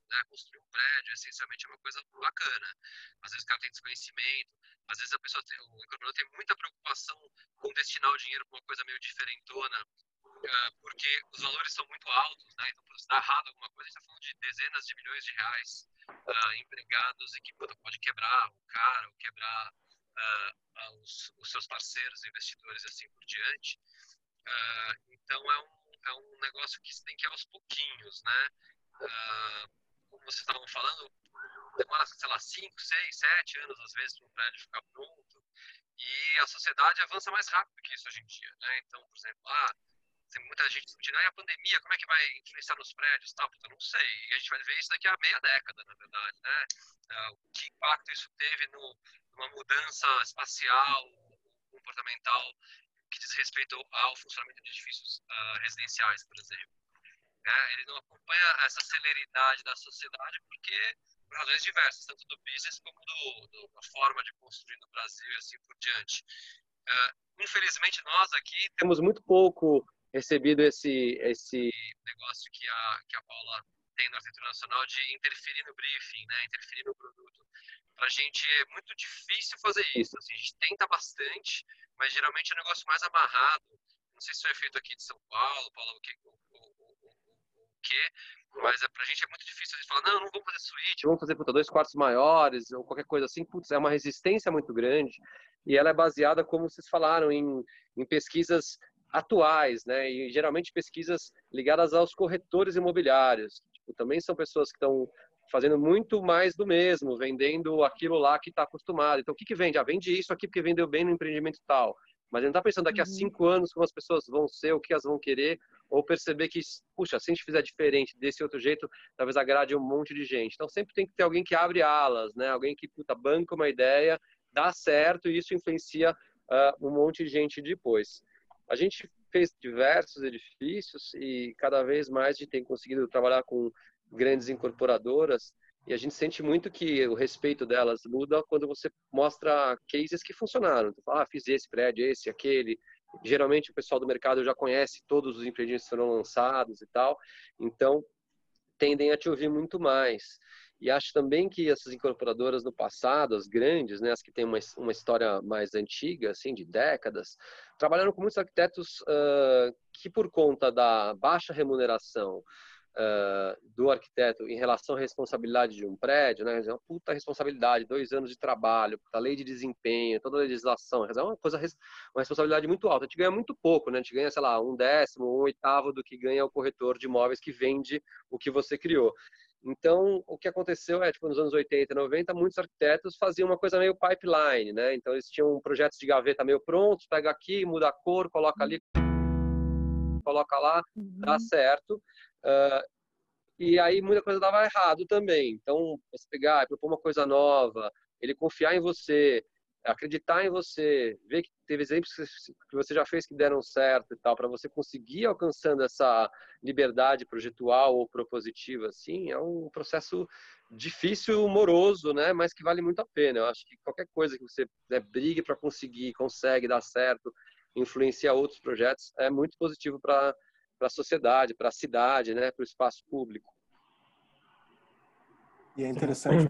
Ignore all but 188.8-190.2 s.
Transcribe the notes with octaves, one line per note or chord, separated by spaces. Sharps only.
C#2 E3 A3 B3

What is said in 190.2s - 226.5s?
coloca lá, uhum. dá certo. Uh, e aí, muita coisa dava errado também. Então, você pegar, propor uma coisa nova, ele confiar em você, acreditar em você, ver que teve exemplos que você já fez que deram certo e tal, para você conseguir alcançando essa liberdade projetual ou propositiva, assim, é um processo difícil, moroso, né, mas que vale muito a pena. Eu acho que qualquer coisa que você né, brigue para conseguir, consegue dar certo, influenciar outros projetos, é muito positivo para a sociedade, para a cidade, né, para o espaço público. E é interessante.